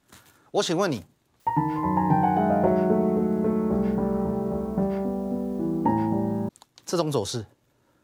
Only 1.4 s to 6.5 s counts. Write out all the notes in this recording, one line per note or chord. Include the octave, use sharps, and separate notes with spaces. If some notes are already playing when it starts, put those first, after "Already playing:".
A#5
D#3 A5 B5
C6
F#2 A5 B5
G#5 A#5
D#3 G5 A5
F#5 G#5
G#3 E5 F#5
D#5 F5
F#3 E5 F#5
A3
A3
A3
C2
G3
C2
C2
G3
B3
B3
E3
A2 G#5 A#5
G3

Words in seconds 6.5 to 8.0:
这种走势，